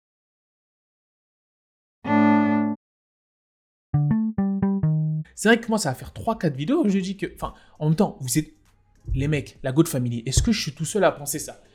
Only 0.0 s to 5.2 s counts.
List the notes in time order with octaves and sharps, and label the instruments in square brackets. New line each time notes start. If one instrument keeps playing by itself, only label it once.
[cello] A2 D4
[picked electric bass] D3
A3
G3
G3
D#3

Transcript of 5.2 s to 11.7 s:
C'est vrai que moi, ça va faire 3-4 vidéos que je dis que, enfin, en même temps, vous êtes les mecs, la Good Family, est-ce que je suis tout seul à penser ça?